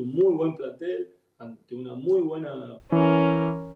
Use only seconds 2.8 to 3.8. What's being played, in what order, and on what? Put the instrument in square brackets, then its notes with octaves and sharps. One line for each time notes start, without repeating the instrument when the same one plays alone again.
[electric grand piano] E3 [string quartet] C#4 A#4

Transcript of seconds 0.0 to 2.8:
un muy buen plantel, ante una muy buena